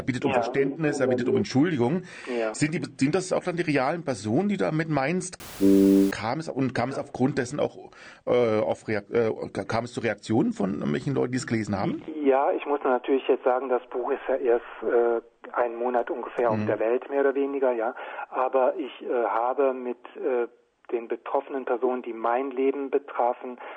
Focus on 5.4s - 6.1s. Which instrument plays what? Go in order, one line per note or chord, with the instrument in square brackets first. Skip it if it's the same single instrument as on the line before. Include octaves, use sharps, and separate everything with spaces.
[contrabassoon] G2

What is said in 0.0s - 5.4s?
Er bittet um ja. Verständnis, er bittet um Entschuldigung. Ja. Sind, die, sind das auch dann die realen Personen, die du damit meinst?